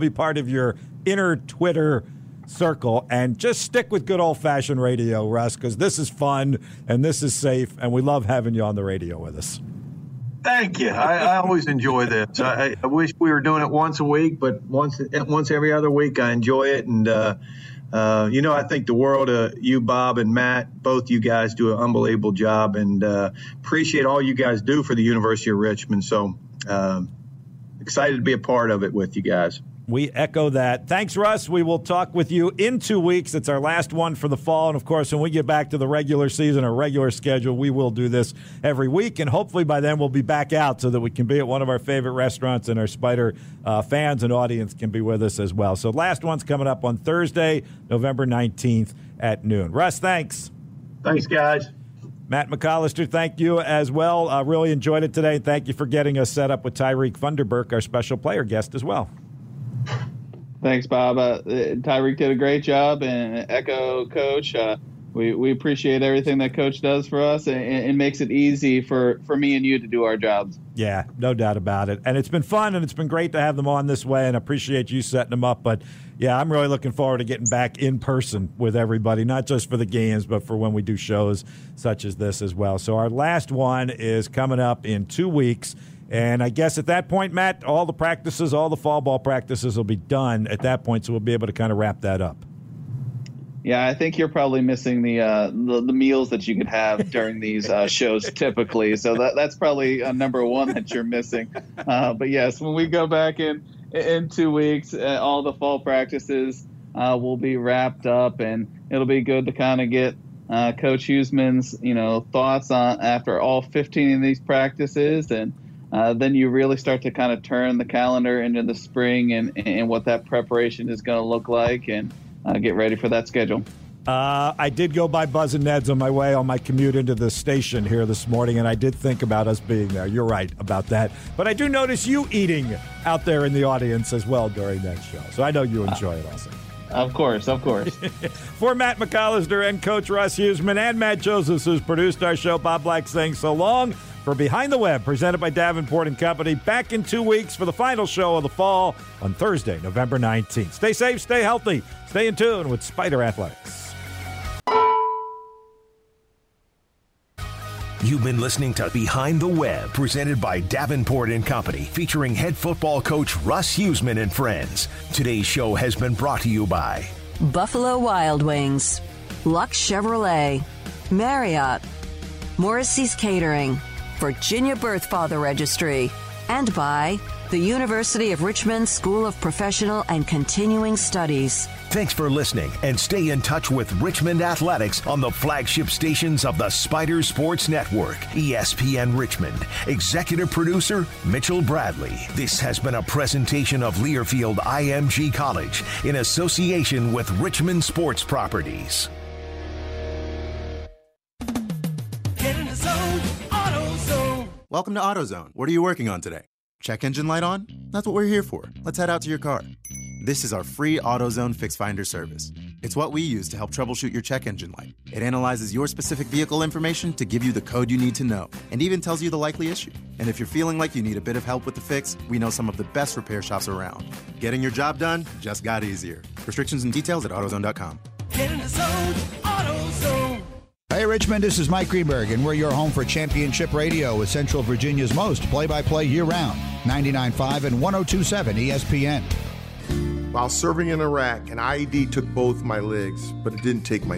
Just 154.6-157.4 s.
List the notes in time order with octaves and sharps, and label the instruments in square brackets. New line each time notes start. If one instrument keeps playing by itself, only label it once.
[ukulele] A4 B5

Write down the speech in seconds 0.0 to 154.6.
be part of your inner Twitter circle and just stick with good old fashioned radio, Russ, because this is fun and this is safe, and we love having you on the radio with us. Thank you. I, I always enjoy this. I, I, wish we were doing it once a week, but once once every other week, I enjoy it. And uh, uh, you know, I think the world of you, Bob and Matt, both you guys do an unbelievable job, and uh, appreciate all you guys do for the University of Richmond. So um, excited to be a part of it with you guys. We echo that. Thanks, Russ. We will talk with you in two weeks. It's our last one for the fall. And of course, when we get back to the regular season, a regular schedule, we will do this every week. And hopefully by then we'll be back out so that we can be at one of our favorite restaurants and our Spider uh, fans and audience can be with us as well. So, last one's coming up on Thursday, November 19th at noon. Russ, thanks. Thanks, guys. Matt McAllister, thank you as well. Uh, really enjoyed it today. Thank you for getting us set up with Tyreek Funderburk, our special player guest as well. Thanks, Bob. Uh, Tyreek did a great job, and Echo Coach. Uh, we, we appreciate everything that Coach does for us, and it makes it easy for, for me and you to do our jobs. Yeah, no doubt about it. And it's been fun, and it's been great to have them on this way, and appreciate you setting them up. But yeah, I'm really looking forward to getting back in person with everybody, not just for the games, but for when we do shows such as this as well. So our last one is coming up in two weeks. And I guess at that point, Matt, all the practices, all the fall ball practices will be done at that point, so we'll be able to kind of wrap that up. Yeah, I think you're probably missing the uh, the, the, meals that you could have during these uh, shows typically. So that that's probably uh, number one that you're missing. Uh, but yes, when we go back in in two weeks, uh, all the fall practices uh, will be wrapped up, and it'll be good to kind of get Coach Huesman's you know thoughts on after all 15 of these practices and uh, then you really start to kind of turn the calendar into the spring and, and what that preparation is going to look like and uh, get ready for that schedule. Uh, I did go by Buz and Ned's on my way on my commute into the station here this morning, and I did think about us being there. You're right about that. But I do notice you eating out there in the audience as well during that show. So I know you enjoy it also. Of course, of course. For Matt McAllister and Coach Russ Huesman and Matt Joseph, who's produced our show, Bob Black saying so long for Behind the Web, presented by Davenport and Company. Back in two weeks for the final show of the fall on Thursday, November 19th. Stay safe, stay healthy, stay in tune with Spider Athletics.